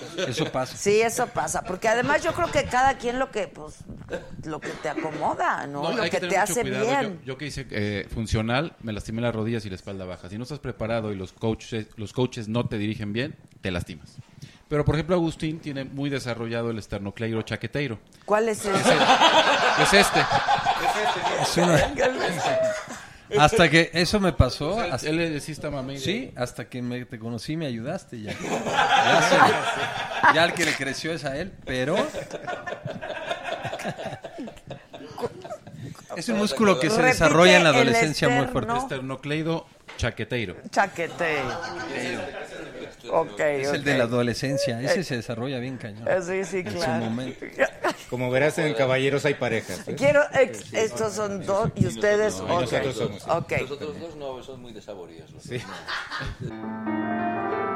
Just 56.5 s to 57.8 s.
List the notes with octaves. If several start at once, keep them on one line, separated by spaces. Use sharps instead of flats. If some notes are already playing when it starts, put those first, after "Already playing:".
Already playing: A2
A3
A2 D#4
F4
A3
F4
A2 G4
A4
G3 A#3